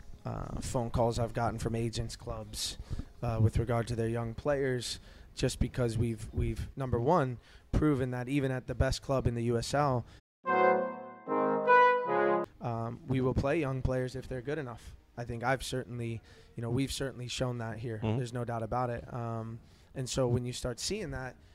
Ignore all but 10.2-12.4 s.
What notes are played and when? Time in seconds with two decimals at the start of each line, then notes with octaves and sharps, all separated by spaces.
10.46 A2 F#3 B3 C5
11.26 D#3 G#3 C4
11.67 B4
12.06 C#3 F3 G#3